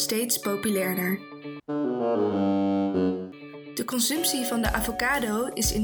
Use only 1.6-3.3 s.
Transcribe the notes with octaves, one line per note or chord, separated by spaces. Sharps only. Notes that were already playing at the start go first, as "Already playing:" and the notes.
D3
B2
A#2
G#2
G2
F#2